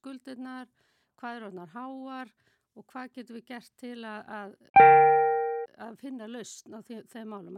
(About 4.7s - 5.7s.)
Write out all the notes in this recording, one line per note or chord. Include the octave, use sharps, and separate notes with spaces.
A#4 G5